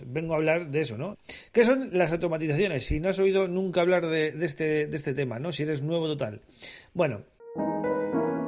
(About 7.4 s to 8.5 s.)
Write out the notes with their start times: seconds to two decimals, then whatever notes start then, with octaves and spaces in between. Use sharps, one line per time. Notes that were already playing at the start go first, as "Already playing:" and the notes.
Already playing: A#4
7.55 E3 G#3 D#4
7.84 B4
8.12 E3 A#3 C#4 E4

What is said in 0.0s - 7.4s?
vengo a hablar de eso, ¿no? ¿Qué son las automatizaciones? Si no has oído nunca hablar de, este, de este tema, ¿no? Si eres nuevo total. Bueno,